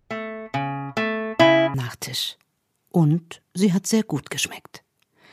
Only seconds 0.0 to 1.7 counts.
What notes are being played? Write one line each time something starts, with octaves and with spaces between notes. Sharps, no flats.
A3
C#3
A3
C#3 E4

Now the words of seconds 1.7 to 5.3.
Nachtisch. Und sie hat sehr gut geschmeckt.